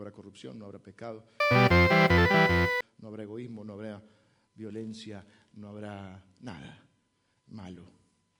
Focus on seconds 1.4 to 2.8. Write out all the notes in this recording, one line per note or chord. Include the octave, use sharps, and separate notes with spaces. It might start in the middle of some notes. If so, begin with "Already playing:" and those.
Already playing: D5
B2 G3
F2 C5
E3 G3
F2 B4
A4
B4
E3 G3
F2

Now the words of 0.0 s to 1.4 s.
habrá corrupción, no habrá pecado,